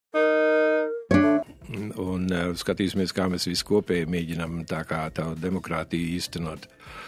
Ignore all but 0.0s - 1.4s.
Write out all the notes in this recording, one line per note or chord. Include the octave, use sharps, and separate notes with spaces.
D#4 A#4
G3 D4 C#5
D3 E5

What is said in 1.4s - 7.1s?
Un uh, skatīsimies, kā mēs visi kopēji mēģinām tā kā tā demokrātiju īstenot.